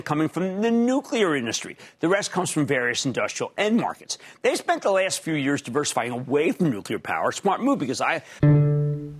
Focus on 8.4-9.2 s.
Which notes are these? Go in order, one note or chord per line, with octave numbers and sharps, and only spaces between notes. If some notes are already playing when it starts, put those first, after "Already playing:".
D3